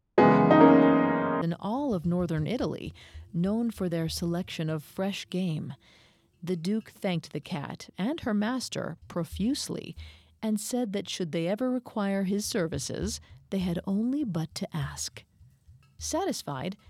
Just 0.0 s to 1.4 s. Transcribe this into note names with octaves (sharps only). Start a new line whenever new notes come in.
F#1 F#2 C#3 E3 G#3 B3
D#4
A#3 C#4